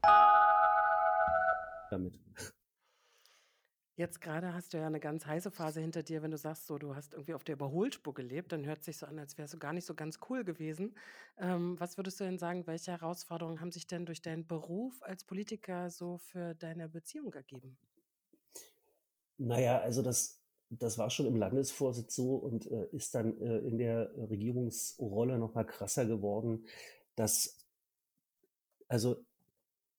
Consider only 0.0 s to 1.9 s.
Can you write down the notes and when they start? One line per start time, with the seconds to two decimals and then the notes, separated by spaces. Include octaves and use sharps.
0.04 E5 F#5 G#5 D#6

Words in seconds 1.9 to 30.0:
damit. Jetzt gerade hast du ja eine ganz heiße Phase hinter dir, wenn du sagst, so, du hast irgendwie auf der Überholspur gelebt, dann hört sich so an, als wärst du gar nicht so ganz cool gewesen. Ähm, was würdest du denn sagen, welche Herausforderungen haben sich denn durch deinen Beruf als Politiker so für deine Beziehung ergeben? Naja, also das, das war schon im Landesvorsitz so und äh, ist dann äh, in der Regierungsrolle noch mal krasser geworden, dass also